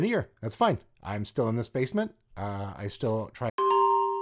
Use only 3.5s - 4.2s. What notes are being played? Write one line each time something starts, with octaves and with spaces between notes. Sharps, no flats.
G4 C6
A#5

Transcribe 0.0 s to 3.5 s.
a year. That's fine. I'm still in this basement. Uh, I still try